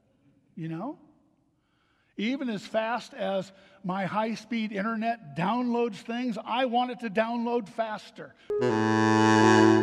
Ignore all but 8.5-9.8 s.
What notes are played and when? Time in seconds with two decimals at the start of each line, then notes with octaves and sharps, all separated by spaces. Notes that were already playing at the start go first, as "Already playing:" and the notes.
Already playing: G#4
8.61 B2
8.70 A2
9.41 F#4
9.58 E4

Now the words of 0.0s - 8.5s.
You know? Even as fast as my high speed internet downloads things, I want it to download faster.